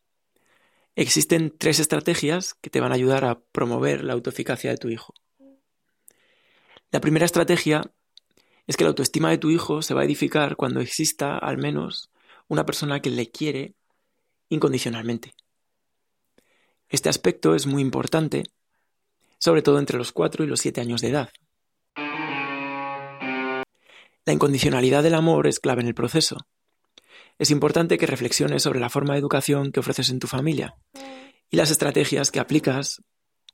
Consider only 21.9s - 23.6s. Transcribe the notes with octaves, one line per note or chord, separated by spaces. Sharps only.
D3
D#3
C#3
C3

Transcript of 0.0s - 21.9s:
Existen tres estrategias que te van a ayudar a promover la autoeficacia de tu hijo. La primera estrategia es que la autoestima de tu hijo se va a edificar cuando exista al menos una persona que le quiere incondicionalmente. Este aspecto es muy importante, sobre todo entre los 4 y los 7 años de edad.